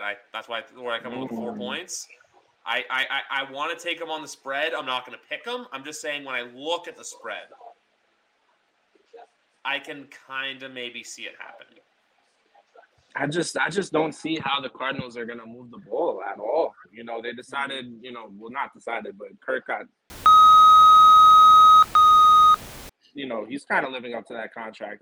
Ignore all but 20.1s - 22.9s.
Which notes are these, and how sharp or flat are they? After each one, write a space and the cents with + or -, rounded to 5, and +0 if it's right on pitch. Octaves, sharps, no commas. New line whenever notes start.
D#6 +25
D#6 +5